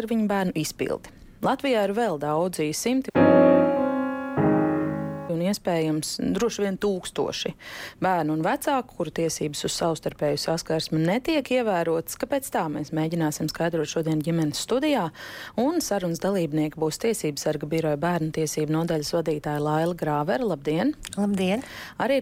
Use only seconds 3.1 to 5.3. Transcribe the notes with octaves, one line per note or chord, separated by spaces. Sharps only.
G2 F3 C4 C#4 D#4
C4
F2 D#3 G#3